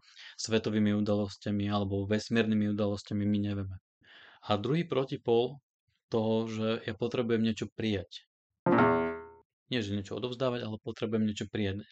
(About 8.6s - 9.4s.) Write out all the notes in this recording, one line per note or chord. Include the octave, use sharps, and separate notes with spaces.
F3
A#2
E2